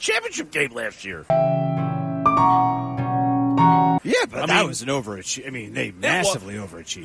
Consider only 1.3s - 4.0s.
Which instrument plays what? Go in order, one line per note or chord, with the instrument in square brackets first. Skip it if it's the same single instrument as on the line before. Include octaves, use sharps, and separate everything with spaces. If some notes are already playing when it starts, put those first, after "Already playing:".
Already playing: [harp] C#3 E3 A#3 F#4 [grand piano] E5 G5
[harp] A#2 G3 C#4 E4
[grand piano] D6
[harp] B2 F#3 A#3 E4 [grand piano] A#5 C#6
[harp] B2 G3 C#4
[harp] E3 G3 C#4 F#4 [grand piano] A#5 C#6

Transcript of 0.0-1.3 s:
Championship game last year.